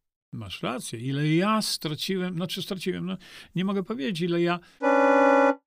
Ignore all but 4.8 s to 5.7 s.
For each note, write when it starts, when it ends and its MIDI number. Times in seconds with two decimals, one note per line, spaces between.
4.82 5.49 61
4.82 5.49 62
4.82 5.49 71